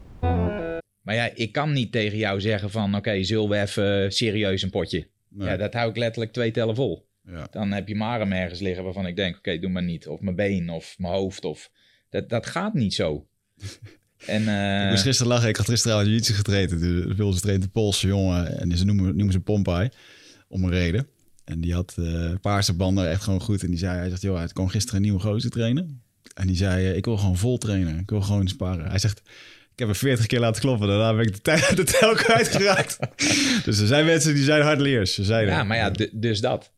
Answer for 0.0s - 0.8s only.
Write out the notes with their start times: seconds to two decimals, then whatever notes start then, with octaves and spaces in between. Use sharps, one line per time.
0.23 F2 B3
0.35 A3
0.47 G#3
0.59 E3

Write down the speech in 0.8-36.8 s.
Maar ja, ik kan niet tegen jou zeggen van... oké, zullen we even serieus een potje? Nee. Ja, dat hou ik letterlijk twee tellen vol. Ja. Dan heb je arm ergens liggen waarvan ik denk, oké, doe maar niet. Of mijn been of mijn hoofd. Of... Dat, dat gaat niet zo. en, eh, Ik moest gisteren lachen. Ik had gisteren aan jiu getraind. De Wilse traint een Poolse jongen. En ze noemen, noemen ze Pompai. Om een reden. En die had eh paarse banden echt gewoon goed. En die zei, hij zegt, joh, het kwam gisteren een nieuwe gozer trainen. En die zei, eh, ik wil gewoon vol trainen. Ik wil gewoon sparren. Hij zegt, ik heb hem 40 keer laten kloppen. Daarna ben ik de, tij- de tel kwijtgeraakt. dus er zijn mensen die zijn hardleers. Ze zeiden. ja, maar ja, dus dat.